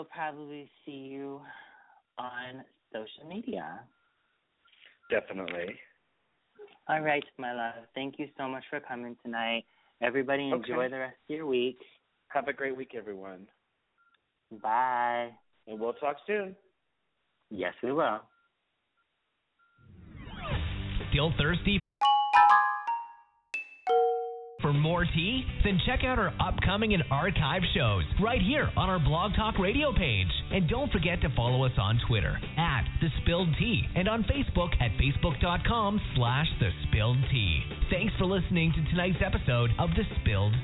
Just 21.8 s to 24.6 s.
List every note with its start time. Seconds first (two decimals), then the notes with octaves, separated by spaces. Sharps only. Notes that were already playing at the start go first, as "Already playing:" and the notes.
22.01 G#5 C#6 F#7
22.33 G#5 A#5 B5 E6 G6 A6
22.50 C6 D6 D#6 G#6
22.87 A#5
23.54 E7
23.87 A#4 F#5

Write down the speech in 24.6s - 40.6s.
for more tea? Then check out our upcoming and archive shows right here on our Blog Talk Radio page. And don't forget to follow us on Twitter at The Spilled Tea and on Facebook at facebook.com slash The Spilled Tea. Thanks for listening to tonight's episode of The Spilled